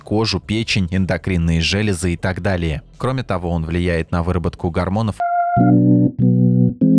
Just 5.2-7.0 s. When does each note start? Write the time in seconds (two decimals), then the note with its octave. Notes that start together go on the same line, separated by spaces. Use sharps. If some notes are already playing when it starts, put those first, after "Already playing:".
Already playing: F5
5.57 B2 F#3 B3 D4
6.19 B2 F#3 B3
6.81 E3 G#3 C4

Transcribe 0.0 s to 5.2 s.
кожу, печень, эндокринные железы и так далее. Кроме того, он влияет на выработку гормонов,